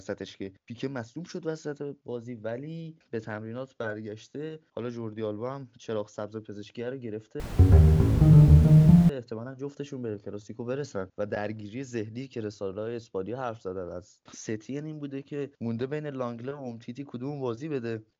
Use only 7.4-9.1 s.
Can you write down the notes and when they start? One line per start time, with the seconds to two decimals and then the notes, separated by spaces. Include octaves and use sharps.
7.59 F#2
7.72 D#2
8.00 A1
8.21 D#3
8.33 D3
8.47 D#2
8.65 D#3
8.89 F3